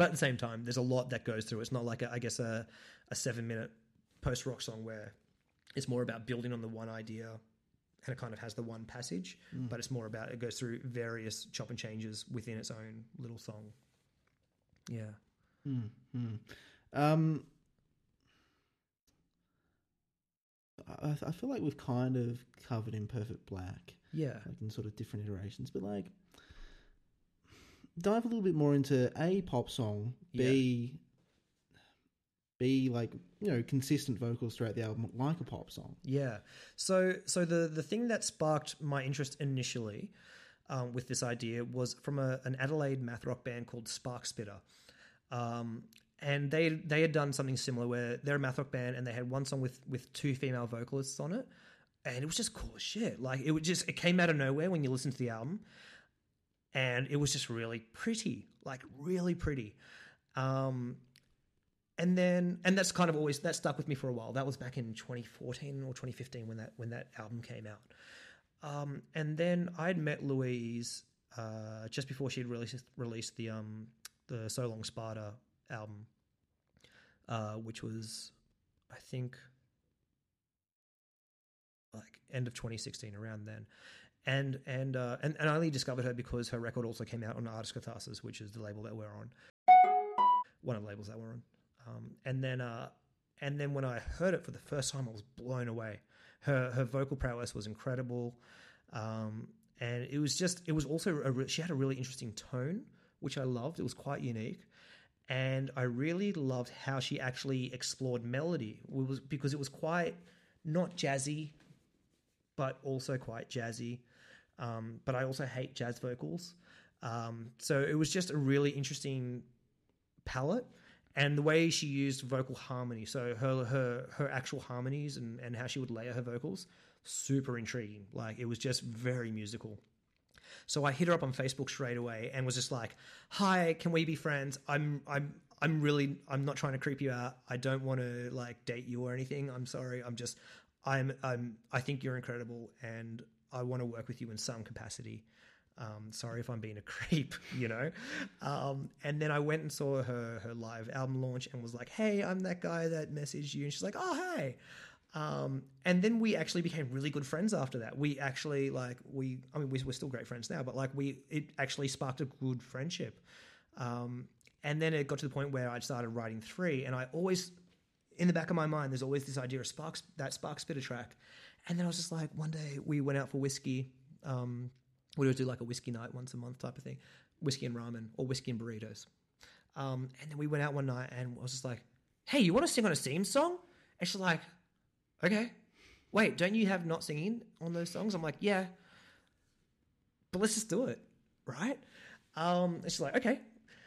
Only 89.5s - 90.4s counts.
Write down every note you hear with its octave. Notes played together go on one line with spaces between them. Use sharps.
F#5
G#4
B5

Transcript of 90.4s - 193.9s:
one of the labels that we're on. Um, and then uh, and then when I heard it for the first time, I was blown away. Her her vocal prowess was incredible, um, and it was just it was also a, re- she had a really interesting tone, which I loved. It was quite unique, and I really loved how she actually explored melody. It was because it was quite not jazzy, but also quite jazzy. Um, but I also hate jazz vocals. Um, so it was just a really interesting palette and the way she used vocal harmony. So her her her actual harmonies and, and how she would layer her vocals, super intriguing. Like it was just very musical. So I hit her up on Facebook straight away and was just like, "Hi, can we be friends? I'm I'm I'm really I'm not trying to creep you out. I don't want to like date you or anything. I'm sorry. I'm just I'm I'm I think you're incredible and I want to work with you in some capacity. Um, sorry if I'm being a creep, you know. Um, and then I went and saw her her live album launch and was like, "Hey, I'm that guy that messaged you." And she's like, "Oh, hey." Um, and then we actually became really good friends after that. We actually like we I mean we, we're still great friends now, but like we it actually sparked a good friendship. Um, and then it got to the point where I started writing three, and I always in the back of my mind, there's always this idea of Sparks that Spark Spitter track. And then I was just like, one day we went out for whiskey. Um, we would do like a whiskey night once a month type of thing, whiskey and ramen or whiskey and burritos. Um, and then we went out one night and I was just like, hey, you want to sing on a theme song? And she's like, okay. Wait, don't you have not singing on those songs? I'm like, yeah. But let's just do it, right? Um, and she's like, okay,